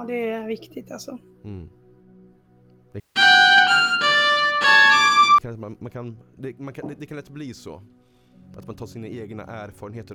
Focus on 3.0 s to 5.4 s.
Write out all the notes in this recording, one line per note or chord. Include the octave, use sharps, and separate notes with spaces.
F#5 G5
F6
D5
C#5 A5
D6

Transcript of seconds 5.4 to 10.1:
kan, man, man kan, det, man kan, det, det kan lätt bli så. Att man tar sina egna erfarenheter